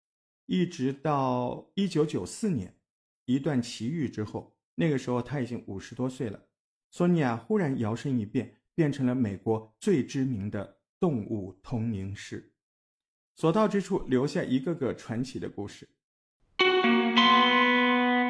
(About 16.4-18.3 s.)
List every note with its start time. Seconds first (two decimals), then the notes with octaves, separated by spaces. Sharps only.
16.61 F#4
16.84 A#3
17.17 B3 C6